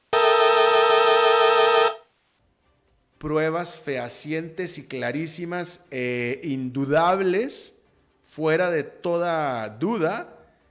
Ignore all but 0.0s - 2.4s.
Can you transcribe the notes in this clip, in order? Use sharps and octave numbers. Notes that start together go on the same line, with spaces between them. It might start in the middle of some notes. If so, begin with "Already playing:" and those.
A4 A#4 E5 G5 D#6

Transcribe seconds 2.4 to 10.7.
pruebas fehacientes y clarísimas, e indudables, fuera de toda duda,